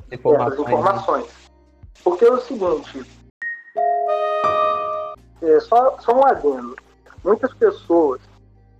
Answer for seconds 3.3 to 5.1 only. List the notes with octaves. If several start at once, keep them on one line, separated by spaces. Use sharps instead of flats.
A#6
G#4 E5 F5
D#5
D6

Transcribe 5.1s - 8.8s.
é, só, só um adendo. Muitas pessoas,